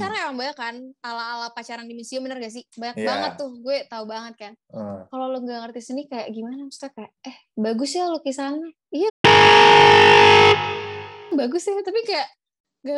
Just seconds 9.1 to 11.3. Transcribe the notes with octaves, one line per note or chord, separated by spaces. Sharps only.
G#4 A#4